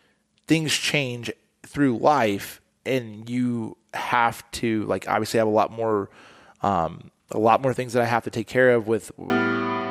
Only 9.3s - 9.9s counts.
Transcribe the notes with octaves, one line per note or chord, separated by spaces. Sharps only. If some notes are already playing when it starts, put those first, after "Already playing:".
Already playing: A2 G3 B3 F6 A6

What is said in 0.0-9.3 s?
things change through life and you have to like obviously have a lot more um, a lot more things that i have to take care of with